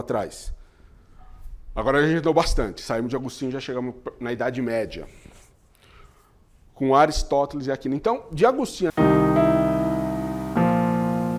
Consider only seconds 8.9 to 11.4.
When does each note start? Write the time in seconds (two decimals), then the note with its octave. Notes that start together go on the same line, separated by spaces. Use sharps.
8.97 C2 C3 D#3 D#4
9.36 E4
10.56 A#2 F3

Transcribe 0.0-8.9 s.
trás. Agora a gente deu bastante, saímos de Agostinho já chegamos na Idade Média. Com Aristóteles e Aquino. Então, de Agostinho